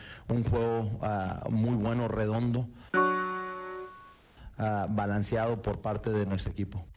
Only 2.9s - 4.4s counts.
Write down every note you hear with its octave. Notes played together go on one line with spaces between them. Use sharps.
F#3 D4 F#4 C#6 F#6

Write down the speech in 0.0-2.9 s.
Un juego ah, muy bueno, redondo,